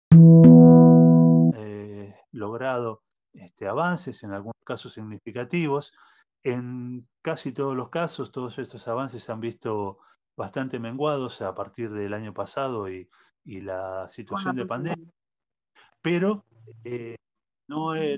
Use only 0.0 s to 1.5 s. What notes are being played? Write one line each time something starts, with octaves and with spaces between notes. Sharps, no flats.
E3
B3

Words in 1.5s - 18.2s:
eh, logrado este, avances, en algunos casos significativos. En casi todos los casos, todos estos avances se han visto bastante menguados a partir del año pasado y, la situación de pandemia, pero eh, no, eh,